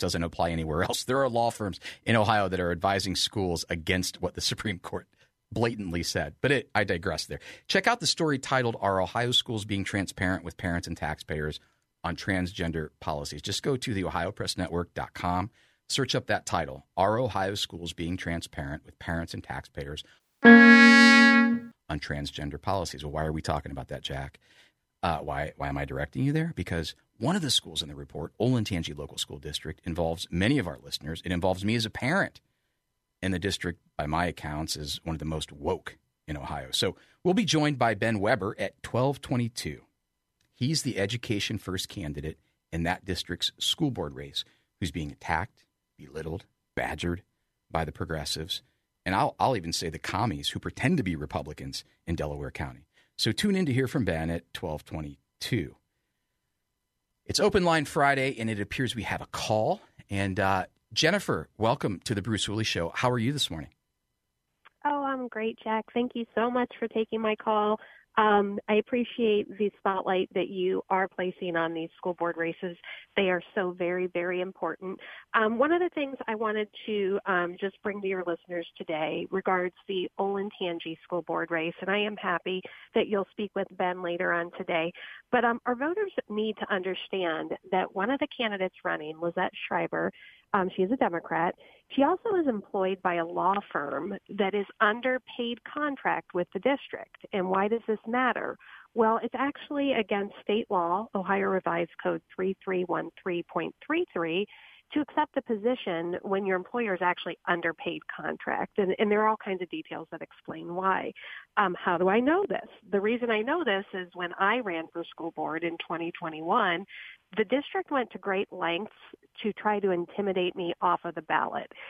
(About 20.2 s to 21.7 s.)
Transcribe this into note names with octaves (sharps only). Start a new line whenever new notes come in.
A#3 C#4 G#6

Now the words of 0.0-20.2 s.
doesn't apply anywhere else. There are law firms in Ohio that are advising schools against what the Supreme Court blatantly said. But it, I digress there. Check out the story titled Are Ohio Schools Being Transparent with Parents and Taxpayers on Transgender Policies? Just go to the ohiopressnetwork.com, search up that title Are Ohio Schools Being Transparent with Parents and Taxpayers